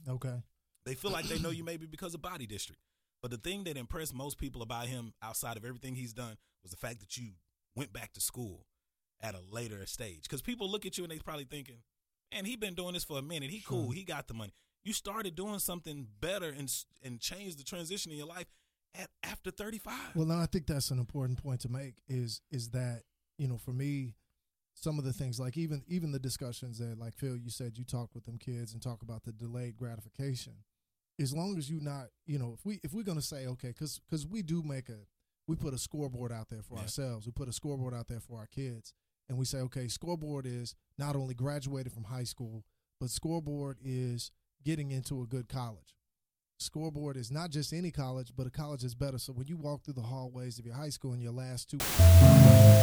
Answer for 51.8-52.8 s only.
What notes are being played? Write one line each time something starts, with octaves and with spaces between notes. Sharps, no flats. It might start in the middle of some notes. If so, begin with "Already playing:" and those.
F2 E5
C3 D#3 G#3 E5
G#2 C5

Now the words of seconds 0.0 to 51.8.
Okay. They feel like they know you maybe because of Body District. But the thing that impressed most people about him, outside of everything he's done, was the fact that you went back to school at a later stage. Because people look at you and they probably thinking, "Man, he been doing this for a minute. He cool. He got the money." You started doing something better and and changed the transition in your life at after 35. Well, no, I think that's an important point to make. Is is that you know for me, some of the things like even even the discussions that like Phil, you said you talk with them kids and talk about the delayed gratification. As long as you not you know if we if we're gonna say okay because because we do make a we put a scoreboard out there for Yeah. ourselves. We put a scoreboard out there for our kids, and we say okay, scoreboard is not only graduated from high school, but scoreboard is getting into a good college scoreboard is not just any college, but a college is better. So when you walk through the hallways of your high school in your last two